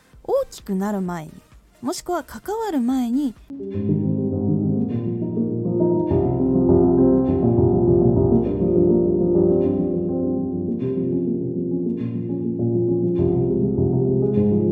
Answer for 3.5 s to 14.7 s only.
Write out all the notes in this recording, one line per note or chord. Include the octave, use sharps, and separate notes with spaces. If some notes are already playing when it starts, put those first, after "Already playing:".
Already playing: C#4
G3
G#2
D#3
C4
G3
G#2
D#3
C4
A#3
A#2
F3
D#4
A#3
A#2
F3
D#4
F3
C2
C3
C4
F3
C2
C3
C4
F3
C2
A#2
C2
F3
C2
A#2
C2
A#3
G2
F3
G2
A#3
G2
F3
G2
C4
G2
F3
G2
C4
G2
F3
G2
A#3
C3
F3
C#4
A#3
C3
F3
C#4
A#3
A#2
F3
C#4
A#3
A#2
F3
C#4
F3
C2
C3
G#3
F3
C2
C3
G#3
G#3
G#2
F3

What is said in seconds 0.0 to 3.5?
大きくなる前にもしくは関わる前に